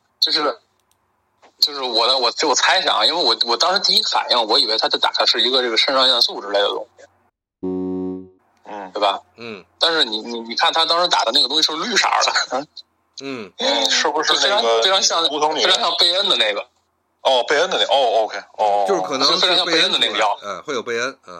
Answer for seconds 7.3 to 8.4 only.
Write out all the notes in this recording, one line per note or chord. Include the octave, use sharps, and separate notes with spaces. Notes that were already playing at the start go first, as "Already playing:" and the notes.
F#2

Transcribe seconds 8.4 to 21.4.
嗯，对吧？嗯，但是你你你看他当时打的那个东西是绿色的，嗯。嗯，是不是非常非常像非常像贝恩的那个。哦，贝恩的那哦，OK，哦，就是可能非常像贝恩的那个药，嗯，会有贝恩，嗯。